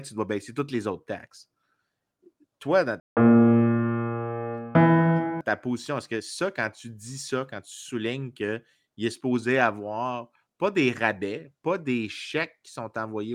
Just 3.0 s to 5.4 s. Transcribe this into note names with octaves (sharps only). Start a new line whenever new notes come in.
A#2
E3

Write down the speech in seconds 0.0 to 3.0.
tu dois baisser toutes les autres taxes. Toi, dans